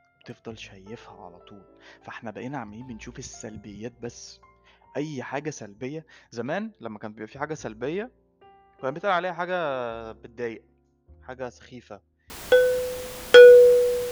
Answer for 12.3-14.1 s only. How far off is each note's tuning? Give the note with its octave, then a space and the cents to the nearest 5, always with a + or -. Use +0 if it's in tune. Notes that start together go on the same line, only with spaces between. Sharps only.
B4 +30
B4 -15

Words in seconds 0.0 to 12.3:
بتفضل شايفها على طول. فاحنا بقينا عاملين بنشوف السلبيات بس. أي حاجة سلبية زمان لما كان بيبقى في حاجة سلبية كنا بنتقال عليها حاجة بتضايق حاجة سخيفة